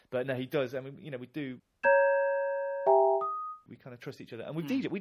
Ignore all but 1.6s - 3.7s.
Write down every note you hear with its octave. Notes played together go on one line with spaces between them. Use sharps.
C#5 A#5 G6 G#6 E7
G4 E5 G5 G#5 A#5
D#6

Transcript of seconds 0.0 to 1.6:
but no, he does. I mean, you know, we do.